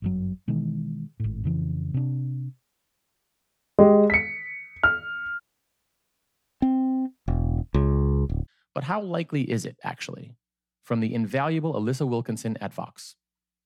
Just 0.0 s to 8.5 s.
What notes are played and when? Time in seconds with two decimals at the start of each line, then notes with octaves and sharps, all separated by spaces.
0.02 G1 F#2 F#3
0.48 B2 D#3 E3 G#3
1.20 G#1 A2
1.44 F2 C#3 E3
1.94 C3 D4
3.79 G#3 G4
4.10 B6 C#7
4.83 F6
6.62 C4
7.28 E1
7.74 C#2
8.29 D1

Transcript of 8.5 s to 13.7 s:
But how likely is it, actually? From the invaluable Alissa Wilkinson at Vox.